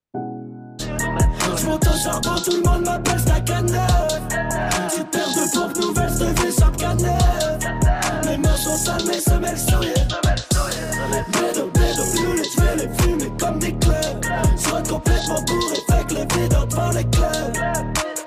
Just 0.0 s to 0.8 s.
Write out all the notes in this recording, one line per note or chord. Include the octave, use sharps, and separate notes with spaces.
B2 G#3 C#4 E4 F#5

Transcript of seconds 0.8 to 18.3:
Je monte au charbon, tout le monde m'appelle Stakhanov. Tu perds de pompes nouvelles, je te vis chaque mains sont sales, mes semelles souillées. Bédo, bédo, les fumer comme des clubs. Rentre complètement bourré, fait que les videurs devant les clubs.